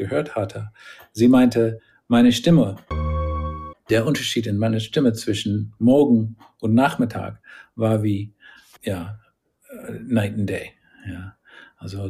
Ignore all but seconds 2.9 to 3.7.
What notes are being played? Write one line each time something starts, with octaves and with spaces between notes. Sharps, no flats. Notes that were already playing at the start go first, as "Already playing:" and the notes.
D#2 C5 C#6